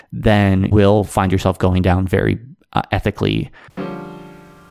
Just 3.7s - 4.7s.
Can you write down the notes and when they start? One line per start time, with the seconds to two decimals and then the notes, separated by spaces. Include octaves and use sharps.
3.77 D3 F3 G3 A#3 C#4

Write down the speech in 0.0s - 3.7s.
then will find yourself going down very uh, ethically